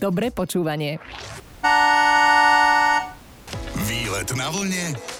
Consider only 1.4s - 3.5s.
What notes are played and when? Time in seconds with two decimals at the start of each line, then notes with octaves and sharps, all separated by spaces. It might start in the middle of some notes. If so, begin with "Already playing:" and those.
1.64 D4 F#5 A#5